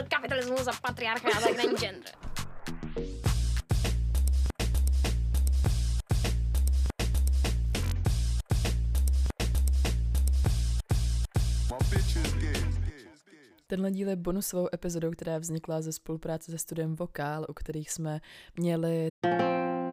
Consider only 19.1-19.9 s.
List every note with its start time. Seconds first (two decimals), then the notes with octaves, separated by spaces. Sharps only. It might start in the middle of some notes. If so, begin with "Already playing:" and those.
19.23 F3
19.31 C#4
19.39 C4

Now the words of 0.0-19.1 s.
kapitalismus za patriarchát, tak není gender. Tenhle díl je bonusovou epizodou, která vznikla ze spolupráce se studiem Vokál, u kterých jsme měli